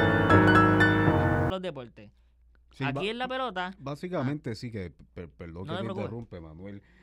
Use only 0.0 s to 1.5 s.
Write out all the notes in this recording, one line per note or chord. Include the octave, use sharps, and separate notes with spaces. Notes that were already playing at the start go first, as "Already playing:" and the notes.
Already playing: G#1 F#2 E3 A3 C#4 F#6 A6
G#1 G#2 F#3 E6 G#6
F#6
E6 G#6
F#6 A6
F#1 E2 B2